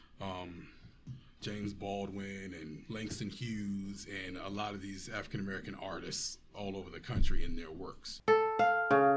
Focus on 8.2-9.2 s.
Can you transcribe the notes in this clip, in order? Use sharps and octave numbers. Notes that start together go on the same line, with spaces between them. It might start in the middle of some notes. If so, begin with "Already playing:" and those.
A4
F5
C#3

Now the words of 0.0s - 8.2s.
um, James Baldwin and Langston Hughes and a lot of these African American artists all over the country in their works.